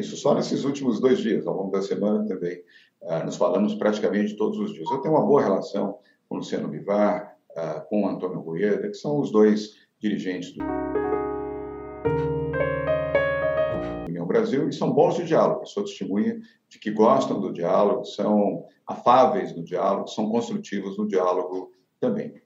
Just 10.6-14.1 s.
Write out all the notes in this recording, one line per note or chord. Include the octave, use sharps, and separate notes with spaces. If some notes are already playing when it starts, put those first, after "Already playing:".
Already playing: C#2 C#3 D#4
F#4
G#4
F#4
G#4
D#2 C#3 A#4
C5
C#5
D#5
C#5
D#5
D#5
A#1 A#2